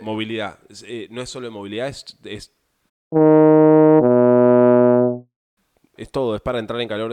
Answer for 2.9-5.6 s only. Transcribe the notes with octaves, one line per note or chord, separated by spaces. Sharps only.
D#3
B2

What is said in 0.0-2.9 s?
Movilidad. Eh, no es solo de movilidad, es, es,